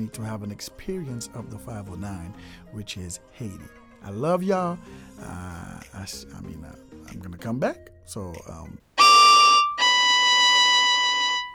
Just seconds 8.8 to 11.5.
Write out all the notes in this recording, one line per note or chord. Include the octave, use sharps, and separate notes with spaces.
D6 F7
B5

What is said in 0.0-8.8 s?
need to have an experience of the 509, which is Haiti. I love y'all. Uh, I, I mean, uh, I'm gonna come back. So um,